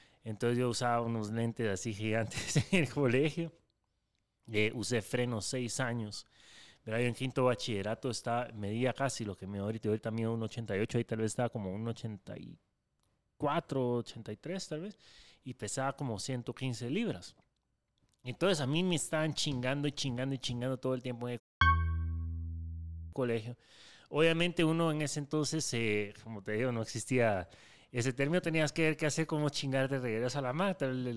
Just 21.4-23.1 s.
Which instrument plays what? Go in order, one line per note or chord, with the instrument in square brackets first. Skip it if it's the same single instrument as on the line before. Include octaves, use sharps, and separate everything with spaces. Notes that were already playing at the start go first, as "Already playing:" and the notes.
[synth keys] E2 [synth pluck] C#6 G6